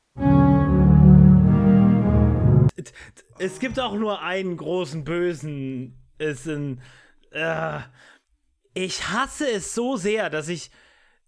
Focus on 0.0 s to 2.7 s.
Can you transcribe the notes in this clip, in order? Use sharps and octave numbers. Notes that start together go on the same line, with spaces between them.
B1 E2 D3 F#3 C#4
D2 G#2 F#3
A#2 D#3 G3 A#3
A#1 D#2 G#2 F3 G#3
F1 D2 B2